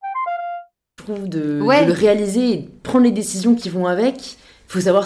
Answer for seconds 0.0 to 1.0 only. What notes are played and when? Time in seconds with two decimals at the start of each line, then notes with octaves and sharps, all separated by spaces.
0.03 G5
0.15 C6
0.27 F5
0.38 F5